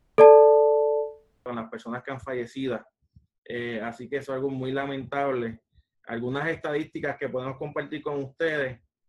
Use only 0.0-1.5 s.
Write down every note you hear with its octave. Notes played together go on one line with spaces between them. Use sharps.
A4 D5 A5